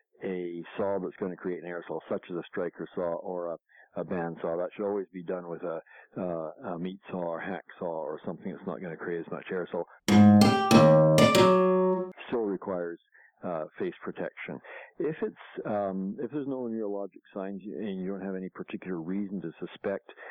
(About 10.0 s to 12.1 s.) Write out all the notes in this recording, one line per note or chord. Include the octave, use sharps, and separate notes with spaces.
G#2
G4
D#2
D5
F#3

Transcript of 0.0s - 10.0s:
a saw that's going to create an aerosol, such as a Stryker saw or a a bandsaw. That should always be done with a, uh, a meat saw or hacksaw or something that's not going to create as much aerosol.